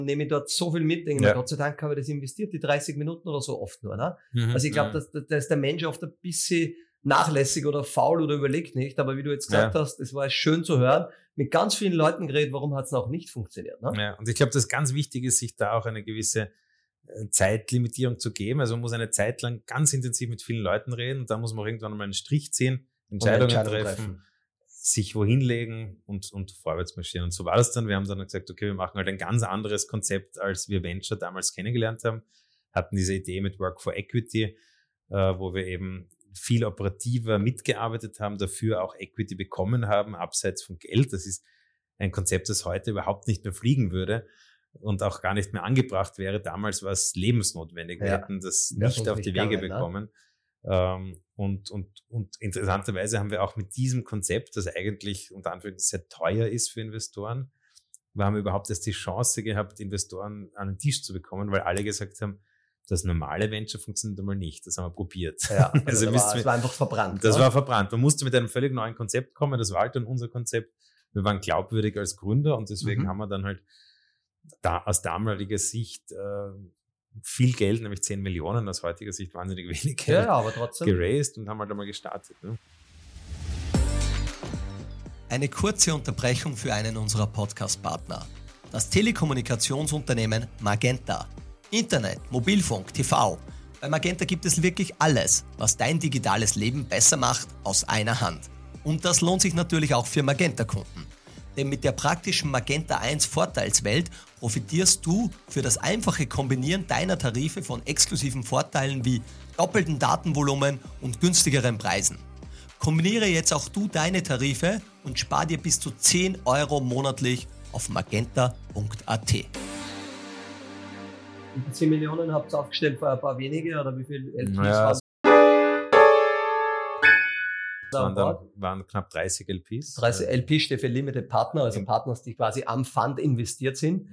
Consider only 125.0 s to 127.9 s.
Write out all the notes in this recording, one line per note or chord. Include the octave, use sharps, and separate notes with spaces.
D4 G#4 B4 D5
G#4 A4 C#5 D5
F#6 G#6 A6 C#7 D#7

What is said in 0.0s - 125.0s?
nehme ich dort so viel mit, denke ja. Gott sei Dank habe ich das investiert, die 30 Minuten oder so oft nur. Ne? Mhm, also ich glaube, dass, dass ist der Mensch oft ein bisschen nachlässig oder faul oder überlegt nicht, aber wie du jetzt gesagt ja. hast, es war schön zu hören, mit ganz vielen Leuten geredet, warum hat es noch nicht funktioniert. Ne? Ja, und ich glaube, das ganz wichtig ist, sich da auch eine gewisse äh, Zeitlimitierung zu geben. Also man muss eine Zeit lang ganz intensiv mit vielen Leuten reden und dann muss man auch irgendwann mal einen Strich ziehen, Entscheidungen, Entscheidungen treffen. treffen sich wohin legen und, und vorwärts marschieren. Und so war das dann. Wir haben dann gesagt, okay, wir machen halt ein ganz anderes Konzept, als wir Venture damals kennengelernt haben. Hatten diese Idee mit Work for Equity, äh, wo wir eben viel operativer mitgearbeitet haben, dafür auch Equity bekommen haben, abseits von Geld. Das ist ein Konzept, das heute überhaupt nicht mehr fliegen würde und auch gar nicht mehr angebracht wäre. Damals war es lebensnotwendig. Wir ja. hätten das nicht auf die Wege gegangen, ne? bekommen. Ne? Und, und, und interessanterweise haben wir auch mit diesem Konzept, das eigentlich unter Anführungszeichen sehr teuer ist für Investoren, wir haben überhaupt erst die Chance gehabt, Investoren an den Tisch zu bekommen, weil alle gesagt haben, das normale Venture funktioniert einmal nicht. Das haben wir probiert. Ja, also, also war, es war einfach verbrannt. Das oder? war verbrannt. Man musste mit einem völlig neuen Konzept kommen. Das war halt dann unser Konzept. Wir waren glaubwürdig als Gründer und deswegen mhm. haben wir dann halt da aus damaliger Sicht äh, viel Geld, nämlich 10 Millionen aus heutiger Sicht wahnsinnig wenig Geld, ja, aber trotzdem. geraced und haben halt einmal gestartet. Ne? Eine kurze Unterbrechung für einen unserer Podcast-Partner. Das Telekommunikationsunternehmen Magenta. Internet, Mobilfunk, TV. Bei Magenta gibt es wirklich alles, was dein digitales Leben besser macht, aus einer Hand. Und das lohnt sich natürlich auch für Magenta-Kunden. Denn mit der praktischen Magenta 1 Vorteilswelt profitierst du für das einfache Kombinieren deiner Tarife von exklusiven Vorteilen wie doppelten Datenvolumen und günstigeren Preisen. Kombiniere jetzt auch du deine Tarife und spar dir bis zu 10 Euro monatlich auf magenta.at. Die 10 Millionen habt ihr aufgestellt für ein paar wenige oder wie viele LPs naja,